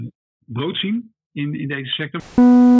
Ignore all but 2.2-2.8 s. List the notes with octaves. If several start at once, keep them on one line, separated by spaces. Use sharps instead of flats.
B3